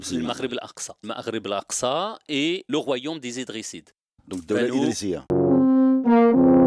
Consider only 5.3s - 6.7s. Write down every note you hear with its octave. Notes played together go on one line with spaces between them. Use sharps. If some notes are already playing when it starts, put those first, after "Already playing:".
Already playing: F#2 C#3 F3
C4
A#3
C#2 C#3 F3 C4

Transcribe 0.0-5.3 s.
Le Maghreb al-Aqsa. Maghreb al-Aqsa et le royaume des Idrissides. Donc Dawla Banu- Idrissiya.